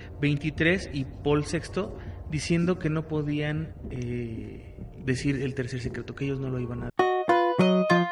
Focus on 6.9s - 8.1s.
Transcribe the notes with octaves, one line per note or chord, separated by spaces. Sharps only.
F#4 D#5
F4 B4
F#3 D#5
F3 F4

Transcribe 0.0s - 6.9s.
XXIII y Paul VI, diciendo que no podían eh, decir el tercer secreto, que ellos no lo iban a